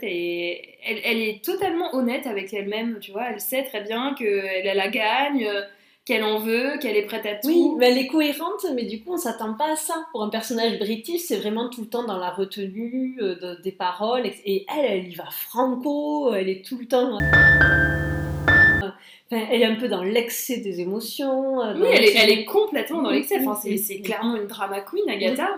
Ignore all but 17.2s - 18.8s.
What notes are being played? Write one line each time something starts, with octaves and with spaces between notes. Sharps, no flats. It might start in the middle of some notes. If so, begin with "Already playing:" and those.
Already playing: D2 A6
A6
G6
A6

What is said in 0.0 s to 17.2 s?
Elle, elle est totalement honnête avec elle-même. Tu vois, elle sait très bien qu'elle a la gagne qu'elle en veut, qu'elle est prête à tout. Oui, mais elle est cohérente, mais du coup, on s'attend pas à ça. Pour un personnage british, c'est vraiment tout le temps dans la retenue euh, des paroles. Et elle, elle y va franco, elle est tout le temps.